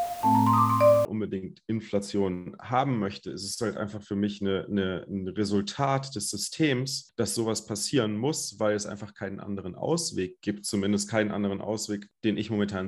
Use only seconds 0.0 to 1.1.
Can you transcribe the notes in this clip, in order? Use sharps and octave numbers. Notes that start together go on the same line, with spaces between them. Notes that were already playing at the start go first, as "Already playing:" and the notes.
Already playing: F5
A2 A3 C4 A5
A#5
C6
D#6
D6
C6
D5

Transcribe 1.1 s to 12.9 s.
unbedingt Inflation haben möchte. Es ist halt einfach für mich eine, eine, ein Resultat des Systems, dass sowas passieren muss, weil es einfach keinen anderen Ausweg gibt, zumindest keinen anderen Ausweg, den ich momentan